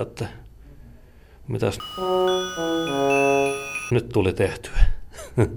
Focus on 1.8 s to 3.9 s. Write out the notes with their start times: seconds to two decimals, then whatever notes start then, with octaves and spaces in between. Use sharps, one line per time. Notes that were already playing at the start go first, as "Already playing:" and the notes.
Already playing: D#6
1.98 F#3
2.28 F#6
2.57 E3
2.87 C#3 D#7
3.10 E7
3.16 D#7
3.46 D#7
3.75 D#7